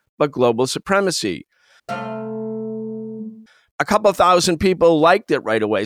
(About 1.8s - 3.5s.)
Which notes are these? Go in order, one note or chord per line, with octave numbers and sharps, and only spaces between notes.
C3 A3 F5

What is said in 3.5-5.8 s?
A couple thousand people liked it right away.